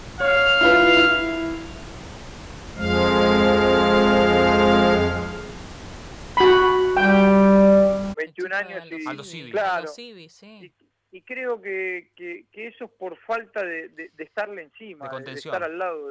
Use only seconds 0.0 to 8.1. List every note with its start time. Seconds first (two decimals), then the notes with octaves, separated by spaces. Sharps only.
0.20 C#5 F5
0.61 E4 F4 B4
0.97 E4
2.77 F2 F3 G#3 F5
6.37 F#4 B5
6.97 G3 G5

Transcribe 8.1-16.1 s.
21 años. Y, Aldo Claro. sí y creo que, que, eso es por falta de, de, estarle encima, de, estar al lado